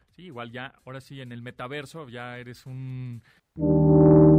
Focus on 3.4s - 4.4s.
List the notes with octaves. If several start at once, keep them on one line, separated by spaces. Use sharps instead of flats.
D#2 D#3 G3 D4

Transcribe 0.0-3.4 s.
Sí, igual ya, ahora sí, en el metaverso ya eres un